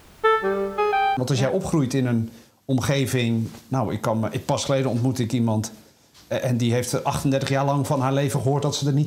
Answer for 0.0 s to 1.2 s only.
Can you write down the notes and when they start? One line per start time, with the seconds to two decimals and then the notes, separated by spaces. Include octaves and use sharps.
0.24 A4
0.43 G3
0.78 G#4
0.93 G5